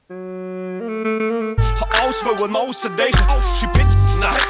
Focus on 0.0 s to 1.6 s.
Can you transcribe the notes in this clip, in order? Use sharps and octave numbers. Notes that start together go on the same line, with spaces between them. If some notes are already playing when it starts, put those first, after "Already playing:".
F#3
A#3
A3
A3
A3
A#3
A3